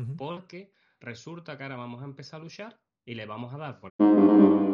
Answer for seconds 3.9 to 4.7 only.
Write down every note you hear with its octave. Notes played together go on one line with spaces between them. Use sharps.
G#2
G2
G#2
G2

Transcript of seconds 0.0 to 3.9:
Porque resulta que ahora vamos a empezar a luchar y le vamos a dar, por